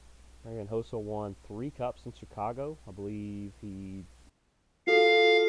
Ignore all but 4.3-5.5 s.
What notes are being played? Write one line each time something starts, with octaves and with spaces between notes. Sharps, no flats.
F4 F#4 A4 F5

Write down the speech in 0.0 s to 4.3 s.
Marian Hossa won three cups in Chicago. I believe he,